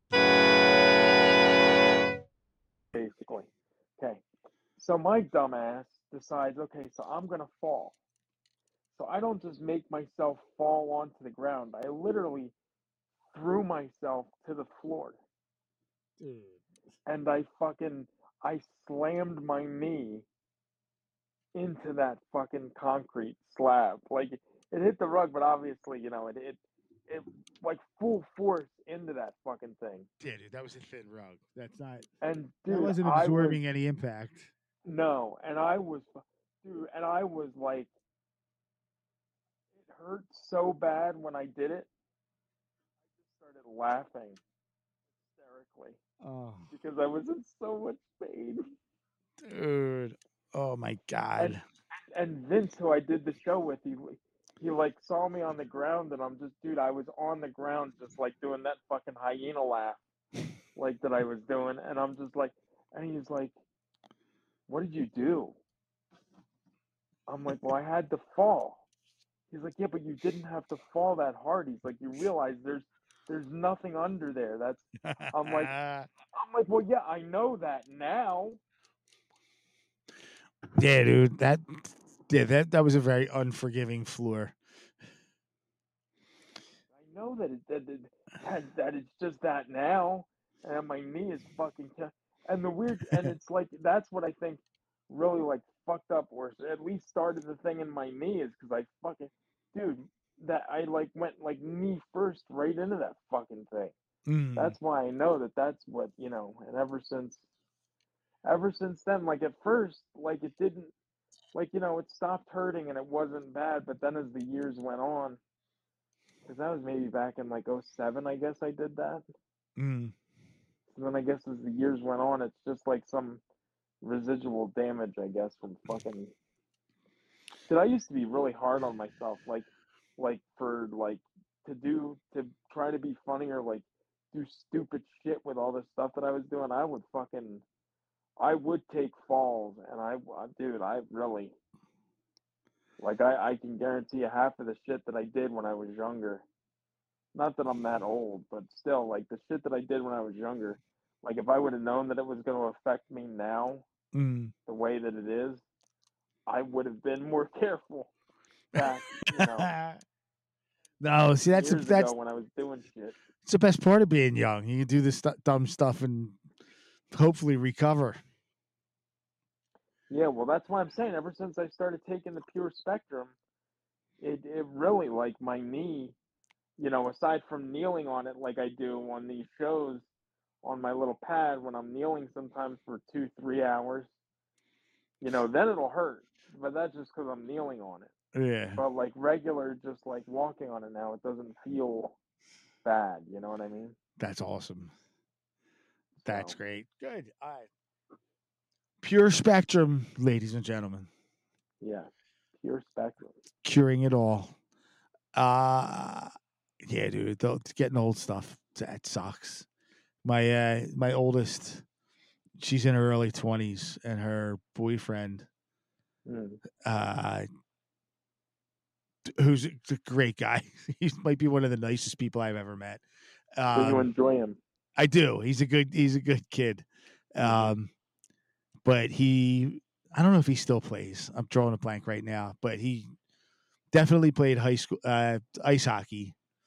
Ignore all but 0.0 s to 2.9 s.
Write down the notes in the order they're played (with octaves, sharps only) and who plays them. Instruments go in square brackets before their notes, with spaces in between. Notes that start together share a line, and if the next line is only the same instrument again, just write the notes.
[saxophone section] F#2 A2 C#3 B4 C#5 F#5